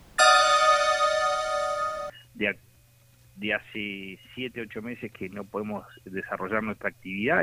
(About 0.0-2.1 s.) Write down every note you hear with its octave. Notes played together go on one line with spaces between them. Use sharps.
D5 D#5 F#5 D#6 F6 A6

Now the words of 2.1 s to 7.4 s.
de, de hace siete, ocho meses que no podemos desarrollar nuestra actividad